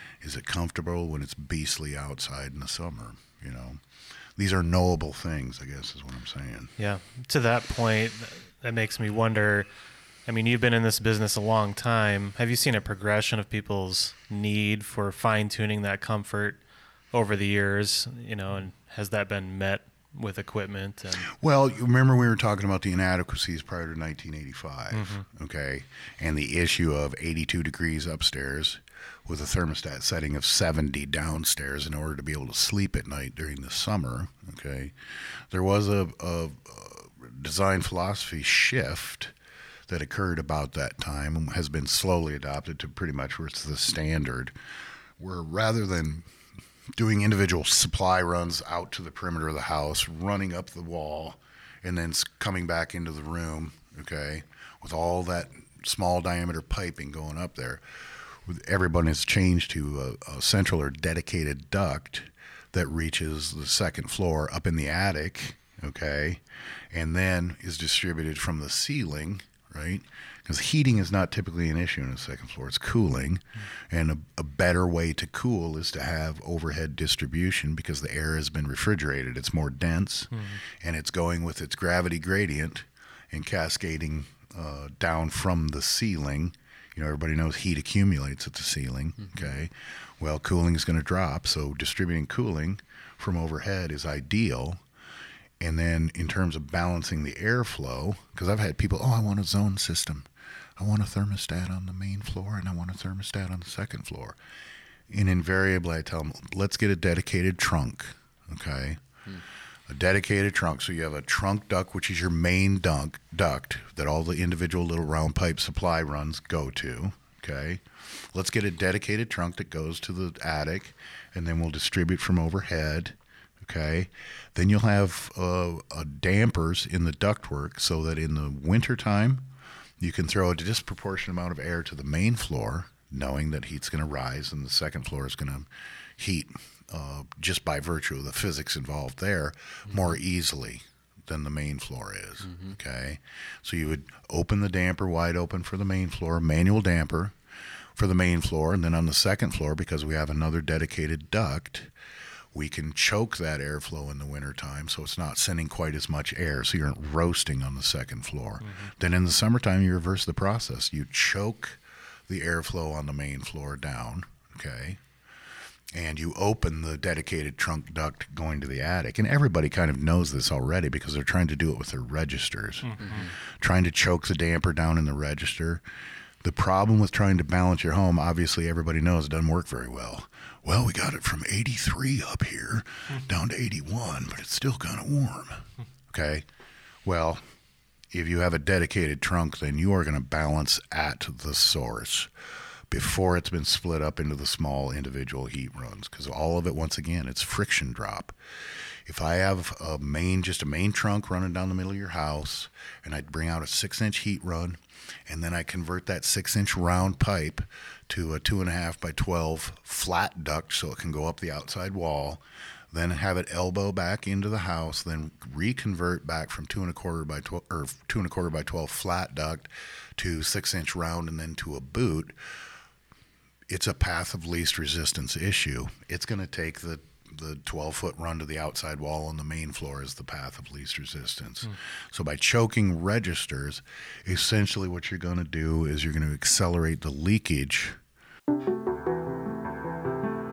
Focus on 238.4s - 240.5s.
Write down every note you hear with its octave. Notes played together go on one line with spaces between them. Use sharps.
C3 D4
A3 F#4
D2 F#4
E3 F#4
C3
A3
D2
E3
C3
A3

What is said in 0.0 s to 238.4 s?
is it comfortable when it's beastly outside in the summer you know these are knowable things i guess is what i'm saying Yeah. To that point, that makes me wonder. I mean, you've been in this business a long time. Have you seen a progression of people's need for fine tuning that comfort over the years? You know, and has that been met with equipment? And Well, you remember we were talking about the inadequacies prior to 1985, mm-hmm. okay, and the issue of 82 degrees upstairs with a thermostat setting of 70 downstairs in order to be able to sleep at night during the summer, okay. There was a, a, a design philosophy shift that occurred about that time and has been slowly adopted to pretty much where it's the standard, where rather than doing individual supply runs out to the perimeter of the house, running up the wall, and then coming back into the room, okay, with all that small diameter piping going up there. Everyone has changed to a, a central or dedicated duct that reaches the second floor up in the attic, okay, and then is distributed from the ceiling, right? Because heating is not typically an issue in the second floor, it's cooling. Mm. And a, a better way to cool is to have overhead distribution because the air has been refrigerated. It's more dense mm. and it's going with its gravity gradient and cascading uh, down from the ceiling. You know, everybody knows heat accumulates at the ceiling. Mm-hmm. Okay. Well, cooling is going to drop. So distributing cooling from overhead is ideal. And then in terms of balancing the airflow, because I've had people, oh, I want a zone system. I want a thermostat on the main floor and I want a thermostat on the second floor. And invariably, I tell them, let's get a dedicated trunk. Okay. Hmm. A dedicated trunk. So you have a trunk duct, which is your main duct, duct that all the individual little round pipe supply runs go to. Okay. Let's get a dedicated trunk that goes to the attic and then we'll distribute from overhead. Okay. Then you'll have uh, uh, dampers in the ductwork so that in the wintertime, you can throw a disproportionate amount of air to the main floor, knowing that heat's going to rise and the second floor is going to heat uh, just by virtue of the physics involved there more easily than the main floor is. Okay. So you would open the damper wide open for the main floor, manual damper for the main floor, and then on the second floor, because we have another dedicated duct, we can choke that airflow in the wintertime so it's not sending quite as much air so you're roasting on the second floor. Mm-hmm. Then in the summertime you reverse the process. You choke the airflow on the main floor down okay? And you open the dedicated trunk duct going to the attic. And everybody kind of knows this already because they're trying to do it with their registers. Mm-hmm. Trying to choke the damper down in the register the problem with trying to balance your home, obviously, everybody knows it doesn't work very well. Well, we got it from 83 up here hmm. down to 81, but it's still kind of warm. Okay. Well, if you have a dedicated trunk, then you are going to balance at the source before it's been split up into the small individual heat runs because all of it, once again, it's friction drop. If I have a main, just a main trunk running down the middle of your house, and I bring out a six inch heat run, and then I convert that six inch round pipe to a two and a half by 12 flat duct so it can go up the outside wall, then have it elbow back into the house, then reconvert back from two and a quarter by 12 or two and a quarter by 12 flat duct to six inch round and then to a boot. It's a path of least resistance issue. It's going to take the the 12 foot run to the outside wall on the main floor is the path of least resistance. Hmm. So by choking registers, essentially what you're going to do is you're going to accelerate the leakage